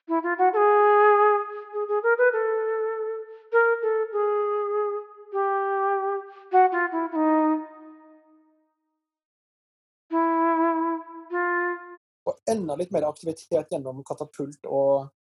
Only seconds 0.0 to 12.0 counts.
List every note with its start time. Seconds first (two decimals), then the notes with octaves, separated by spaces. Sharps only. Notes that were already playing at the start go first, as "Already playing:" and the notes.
0.08 E4
0.23 F4
0.38 F#4
0.53 A4
0.56 G#4
1.73 G#4
1.88 G#4
2.03 A#4
2.18 B4
2.33 A4
3.52 A#4
3.82 A4
4.12 G#4
5.32 G4
6.52 F#4
6.72 F4
6.92 E4
7.11 E4
7.15 D#4
10.11 E4
11.31 F4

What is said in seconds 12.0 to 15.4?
og enda litt mer aktivitet gjennom Katapult og